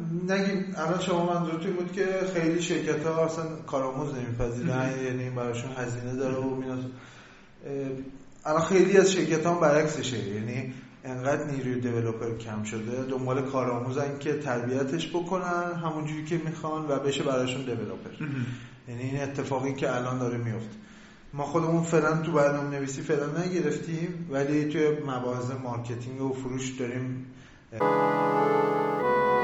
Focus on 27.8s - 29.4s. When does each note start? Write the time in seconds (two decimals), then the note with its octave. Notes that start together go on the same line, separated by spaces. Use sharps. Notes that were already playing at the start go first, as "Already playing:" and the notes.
Already playing: C#3 E3 G#3 D4 G#4 B4
28.36 A4
29.01 D2 C#3 G#3 B3 F#4 B4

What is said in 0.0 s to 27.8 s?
نگیم الان شما منظورتون بود که خیلی شرکت ها اصلا کارآموز نمیپذیرن یعنی براشون هزینه داره و میاد الان خیلی از شرکت ها برعکسشه. یعنی انقدر نیروی دیولپر کم شده دنبال کارآموزن که تربیتش بکنن همونجوری که می‌خوان و بشه براشون دیولپر یعنی این اتفاقی که الان داره میفته ما خودمون فعلا تو برنامه نویسی فعلا نگرفتیم ولی توی مباحث marketing و فروش داریم